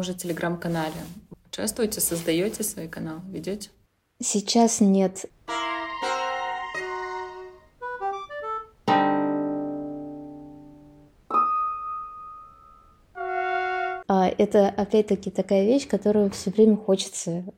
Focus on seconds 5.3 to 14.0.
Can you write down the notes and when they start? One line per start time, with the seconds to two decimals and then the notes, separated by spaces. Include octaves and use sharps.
5.48 E4 A#4 E5 F5 A#5 C6 D6
6.02 C4 F#4 A#4 C5
6.74 F#4 D#5
7.81 B4
8.01 G4
8.12 D6
8.30 D5
8.42 A4
8.88 D3 G3 C4 D#4
11.30 D#6 E6
13.18 F#4 F5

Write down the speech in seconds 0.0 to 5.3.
же телеграм-канале? Участвуете, создаете свои каналы, ведете? Сейчас нет.